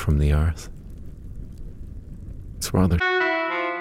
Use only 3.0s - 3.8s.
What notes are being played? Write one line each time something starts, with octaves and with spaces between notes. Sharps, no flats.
F#4
E4
F3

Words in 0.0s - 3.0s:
from the earth. It's rather